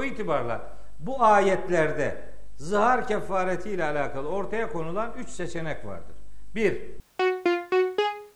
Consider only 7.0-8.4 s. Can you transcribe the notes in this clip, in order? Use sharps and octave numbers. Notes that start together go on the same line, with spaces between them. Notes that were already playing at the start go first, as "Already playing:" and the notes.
F#4
F4
F#4
G#4